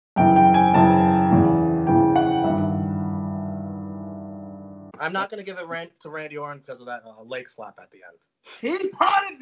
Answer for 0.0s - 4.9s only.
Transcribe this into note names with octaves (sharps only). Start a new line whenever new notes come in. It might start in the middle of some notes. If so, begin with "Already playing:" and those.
F#2 C#3 E3 G5
G5
G#5
F#2 C#3 E3 A5
E2 C#3 E3
E2 C#3 E3 G5
F#5
G2 D#3 E5